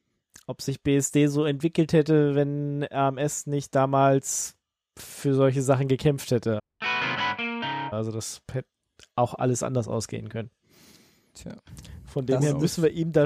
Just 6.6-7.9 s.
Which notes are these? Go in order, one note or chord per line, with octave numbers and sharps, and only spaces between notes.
A3 F#4 B4
C3 D#3 F#3 A#3 B3 F4
G#2 D3 C#4 C5 F#5 B5
A#3
C#3 D#4